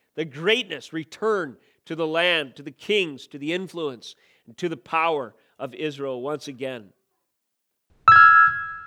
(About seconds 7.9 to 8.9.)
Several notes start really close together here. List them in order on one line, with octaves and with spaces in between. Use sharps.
E6 G#6 F6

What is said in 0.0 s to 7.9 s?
the greatness return to the land, to the kings, to the influence, and to the power of Israel once again.